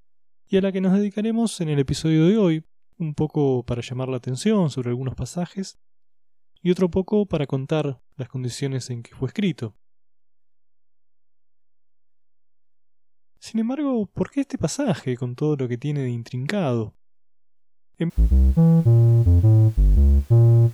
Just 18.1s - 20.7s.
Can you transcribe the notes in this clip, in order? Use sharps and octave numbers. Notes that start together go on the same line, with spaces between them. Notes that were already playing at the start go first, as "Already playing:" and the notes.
A1
C2
E3
A#2
F2
A2
G1
C#2
A#2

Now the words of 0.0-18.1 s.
y a la que nos dedicaremos en el episodio de hoy, un poco para llamar la atención sobre algunos pasajes, y otro poco para contar las condiciones en que fue escrito. Sin embargo, ¿por qué este pasaje con todo lo que tiene de intrincado? En